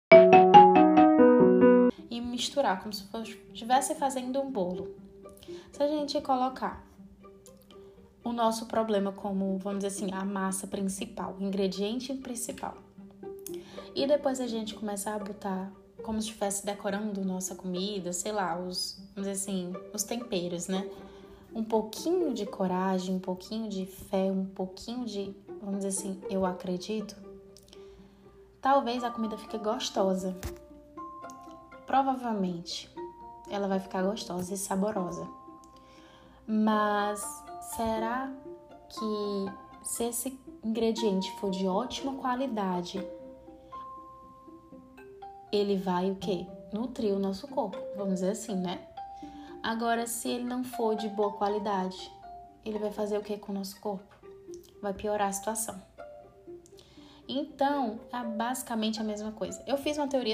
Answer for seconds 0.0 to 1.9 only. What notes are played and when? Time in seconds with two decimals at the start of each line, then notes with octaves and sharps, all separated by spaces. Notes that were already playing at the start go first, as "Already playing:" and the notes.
0.12 F#3 E5
0.32 F#3 F#5
0.54 F#3 G#5
0.75 D#4 F#5
0.97 D#4 F#5
1.18 B3
1.40 F#3
1.61 B3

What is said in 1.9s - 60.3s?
e misturar como se estivesse fazendo um bolo. Se a gente colocar o nosso problema como, vamos dizer assim, a massa principal, o ingrediente principal, e depois a gente começar a botar como se estivesse decorando nossa comida, sei lá, os, vamos dizer assim, os temperos, né? um pouquinho de coragem, um pouquinho de fé, um pouquinho de, vamos dizer assim, eu acredito, talvez a comida fique gostosa. Provavelmente ela vai ficar gostosa e saborosa. Mas será que se esse ingrediente for de ótima qualidade, ele vai o quê? Nutrir o nosso corpo, vamos dizer assim, né? Agora, se ele não for de boa qualidade, ele vai fazer o que com o nosso corpo? Vai piorar a situação. Então, é basicamente a mesma coisa. Eu fiz uma teoria